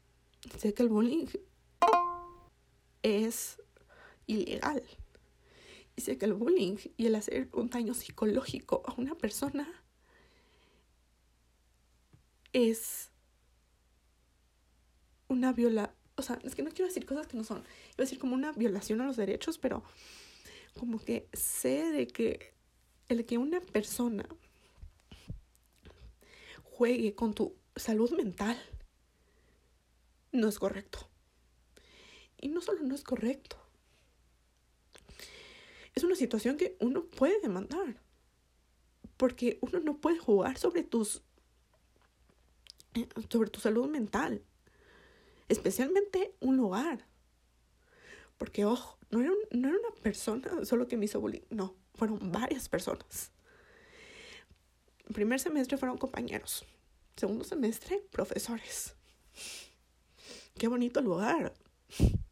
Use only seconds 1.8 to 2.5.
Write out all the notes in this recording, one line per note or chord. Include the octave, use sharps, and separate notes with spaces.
F4
A4
F4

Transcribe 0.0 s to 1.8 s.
sé que el bullying